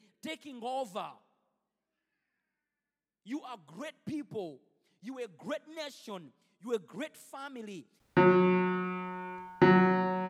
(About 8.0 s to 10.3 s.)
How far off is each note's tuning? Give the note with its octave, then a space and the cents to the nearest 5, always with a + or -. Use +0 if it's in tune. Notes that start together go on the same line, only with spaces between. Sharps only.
F#3 -25
F#3 +0